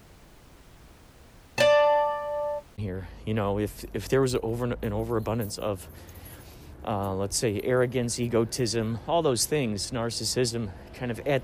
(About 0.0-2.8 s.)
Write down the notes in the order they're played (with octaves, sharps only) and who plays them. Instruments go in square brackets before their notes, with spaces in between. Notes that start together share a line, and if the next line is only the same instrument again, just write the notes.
[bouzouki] D5 A5